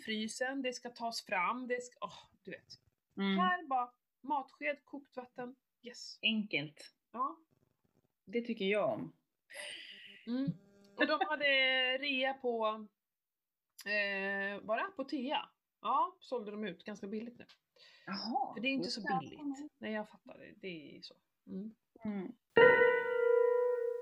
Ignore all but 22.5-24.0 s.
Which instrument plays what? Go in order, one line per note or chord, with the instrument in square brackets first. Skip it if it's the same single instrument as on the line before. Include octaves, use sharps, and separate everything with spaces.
[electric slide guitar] A#4 B4